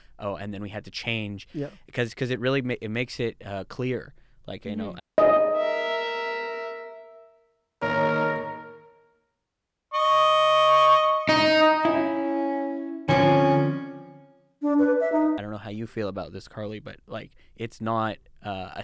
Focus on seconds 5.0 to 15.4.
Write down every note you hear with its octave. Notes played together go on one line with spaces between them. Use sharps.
D#5
A#4 E5
D#3 A#3 A#4 C#5
D#5 C#6
D#4
C#4 E4
D3 F3 C4 C#4
D4
B4
E5
D#4